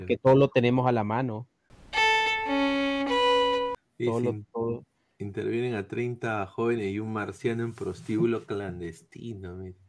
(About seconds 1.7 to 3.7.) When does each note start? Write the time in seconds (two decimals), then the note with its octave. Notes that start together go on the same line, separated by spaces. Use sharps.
1.94 A4
2.47 C#4
3.08 B4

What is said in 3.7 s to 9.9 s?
Sí, todo lo- sí. todo- Intervienen a 30 jóvenes y un marciano en prostíbulo clandestino.